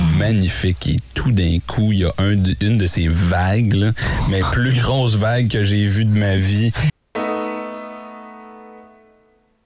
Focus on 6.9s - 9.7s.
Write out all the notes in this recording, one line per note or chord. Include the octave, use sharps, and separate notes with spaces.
A3 B3 D#4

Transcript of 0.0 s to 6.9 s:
magnifique. Et tout d'un coup, il y a un une de ces vagues, là, mais plus grosse vague que j'ai vue de ma vie.